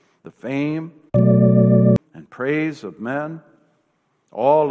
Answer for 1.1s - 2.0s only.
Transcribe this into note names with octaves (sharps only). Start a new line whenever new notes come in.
B2 F#3 A3 D5